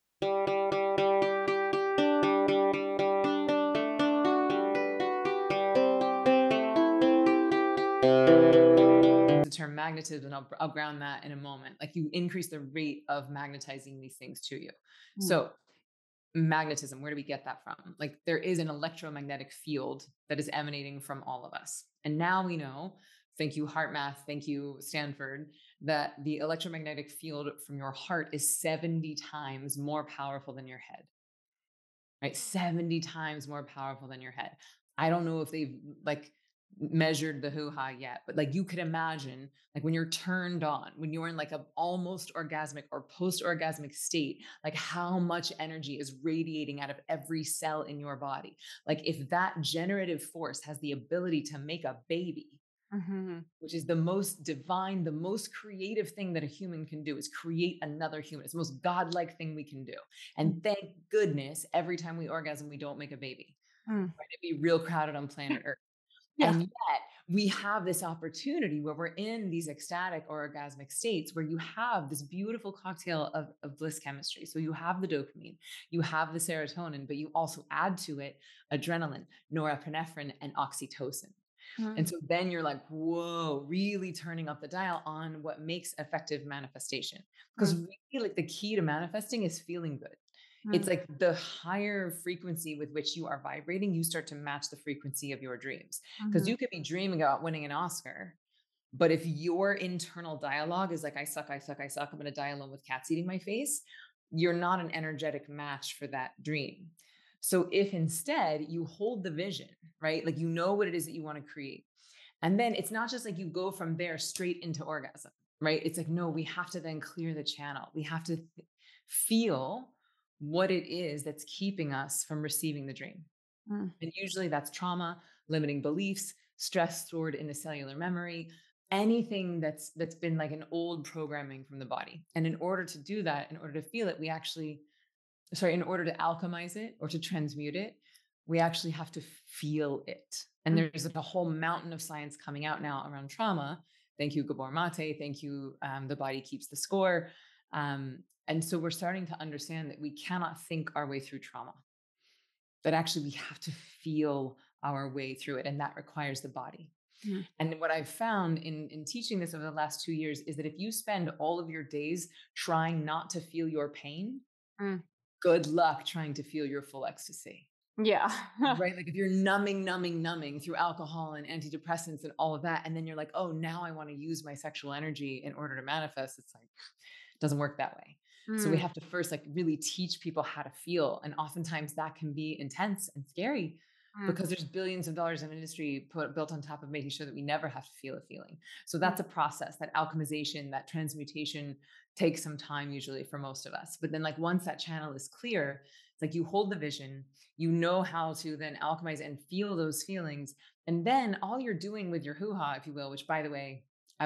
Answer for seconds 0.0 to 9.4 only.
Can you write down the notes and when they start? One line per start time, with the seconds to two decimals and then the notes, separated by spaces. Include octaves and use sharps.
0.22 G3
0.47 G3
0.72 G3
0.98 G3
1.22 G4
1.48 G4
1.73 G4
1.98 D4
2.23 G3
2.48 G3
2.73 G3
2.99 G3
3.24 D4
3.49 D4
3.75 A3
3.99 D4
4.25 F#4
4.50 G3
4.75 B4
5.00 F#4
5.25 G4
5.50 G3
5.75 C4
6.01 G4
6.26 C4
6.51 A3
6.76 E4
7.01 C4
7.26 G4
7.52 G4
7.77 G4
8.03 C3
8.27 E3
8.53 E3
8.77 G3
9.03 G3
9.28 D3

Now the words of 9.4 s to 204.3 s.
the term magnetism and I'll, I'll ground that in a moment. Like you increase the rate of magnetizing these things to you. Mm. So, magnetism, where do we get that from? Like there is an electromagnetic field that is emanating from all of us. And now we know, thank you, HeartMath, thank you, Stanford, that the electromagnetic field from your heart is 70 times more powerful than your head. Right? 70 times more powerful than your head. I don't know if they've like measured the hoo-ha yet but like you could imagine like when you're turned on when you're in like a almost orgasmic or post orgasmic state like how much energy is radiating out of every cell in your body like if that generative force has the ability to make a baby Mm-hmm. which is the most divine, the most creative thing that a human can do is create another human. It's the most godlike thing we can do. And mm. thank goodness, every time we orgasm, we don't make a baby. Mm. Right? It'd be real crowded on planet Earth. Yeah. And yet we have this opportunity where we're in these ecstatic or orgasmic states where you have this beautiful cocktail of, of bliss chemistry. So you have the dopamine, you have the serotonin, but you also add to it adrenaline, norepinephrine, and oxytocin. Mm-hmm. And so then you're like, whoa, really turning up the dial on what makes effective manifestation. Because mm-hmm. really, like the key to manifesting is feeling good. Mm-hmm. It's like the higher frequency with which you are vibrating, you start to match the frequency of your dreams. Because you mm-hmm. could be dreaming about winning an Oscar, but if your internal dialogue is like, I suck, I suck, I suck, I'm going to die alone with cats eating my face, you're not an energetic match for that dream. So if instead you hold the vision, right? Like you know what it is that you want to create. And then it's not just like you go from there straight into orgasm, right? It's like, no, we have to then clear the channel. We have to th- feel what it is that's keeping us from receiving the dream. Mm. And usually that's trauma, limiting beliefs, stress stored in the cellular memory, anything that's that's been like an old programming from the body. And in order to do that, in order to feel it, we actually sorry, in order to alchemize it or to transmute it, we actually have to feel it. And mm. there's a whole mountain of science coming out now around trauma. Thank you, Gabor Mate. Thank you, um, The Body Keeps the Score. Um, and so we're starting to understand that we cannot think our way through trauma, that actually we have to feel our way through it. And that requires the body. Mm. And what I've found in, in teaching this over the last two years is that if you spend all of your days trying not to feel your pain, mm good luck trying to feel your full ecstasy. Yeah. right. Like if you're numbing, numbing, numbing through alcohol and antidepressants and all of that, and then you're like, oh, now I want to use my sexual energy in order to manifest. It's like, it doesn't work that way. Mm. So we mm. have to first like really teach people how to feel. And oftentimes that can be intense and scary mm. because there's billions of dollars in industry put, built on top of making sure that we never have to feel a feeling. So that's a process, that alchemization, that transmutation takes some time usually for most of us. But then like once that channel is clear, it's like you hold the vision, you know how to then alchemize and feel those feelings. And then all you're doing with your hoo-ha, if you will, which by the way, I